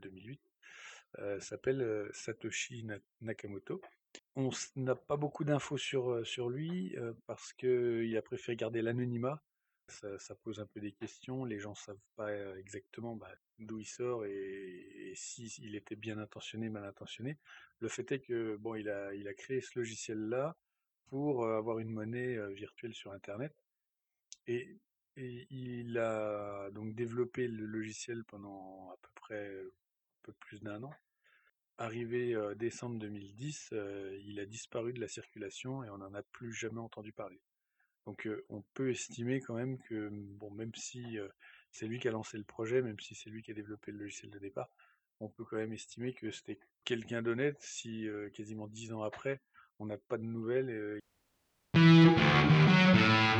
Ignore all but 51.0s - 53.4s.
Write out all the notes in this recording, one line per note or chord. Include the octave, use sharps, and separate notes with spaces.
E3
D2
D#2
F#3
A2